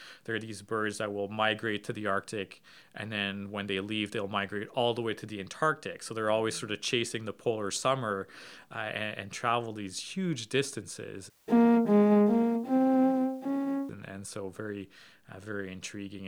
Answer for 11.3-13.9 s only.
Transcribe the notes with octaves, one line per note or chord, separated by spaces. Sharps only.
A#3
G#3
A#3
C4
C#4